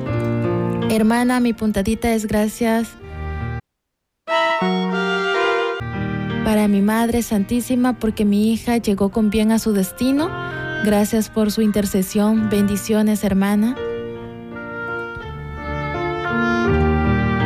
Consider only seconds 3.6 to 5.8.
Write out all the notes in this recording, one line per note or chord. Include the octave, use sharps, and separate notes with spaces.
E4 E5 A#5 B5
F#3 A#4 C#6
G4 F5
F4 A#4 B4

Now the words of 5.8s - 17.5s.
para mi Madre Santísima porque mi hija llegó con bien a su destino. Gracias por su intercesión. Bendiciones, hermana.